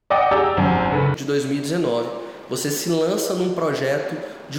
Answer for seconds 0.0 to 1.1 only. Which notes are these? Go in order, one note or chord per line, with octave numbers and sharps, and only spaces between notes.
D5 D#5 F#5 G5 D6 D#6
G4 G#4 D5 A#5 D6 E6
G#1 F#2
F#1 D3 B4